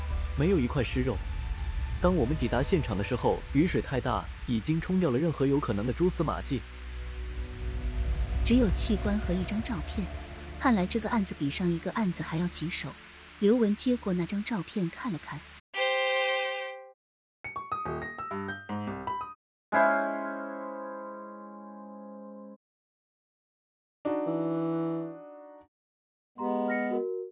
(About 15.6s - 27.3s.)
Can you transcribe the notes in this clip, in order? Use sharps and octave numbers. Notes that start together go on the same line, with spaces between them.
G4 C5
C#7
C#6
D#6
D#1
A#6
E6
G2
G6
G#2
C2
B5
D#6
G#3 C#4 E4 C5
D4 D#4 F#4
E3
G#3 B3 G4 A#5 C6
F6 A#6 C#7
F#4 A#4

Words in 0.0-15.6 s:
没有一块尸肉。当我们抵达现场的时候，雨水太大，已经冲掉了任何有可能的蛛丝马迹。只有器官和一张照片，看来这个案子比上一个案子还要棘手。”刘文接过那张照片看了看，